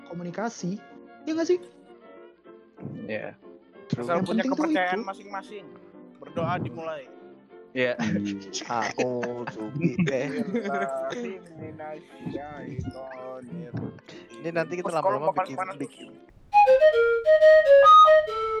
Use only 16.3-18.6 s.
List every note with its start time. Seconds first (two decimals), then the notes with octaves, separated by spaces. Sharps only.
16.53 G#5
16.66 C5
16.80 D#5
16.93 A#4
17.25 D#5
17.41 D#5
17.65 C#5
17.84 D#6
18.06 D#5
18.27 A4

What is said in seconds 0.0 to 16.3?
komunikasi. Ya nggak sih? ya asal Yang punya penting tuh kepercayaan itu. masing-masing berdoa dimulai. Ya Aku subi eh. Ini nanti kita lama-lama bikin, bikin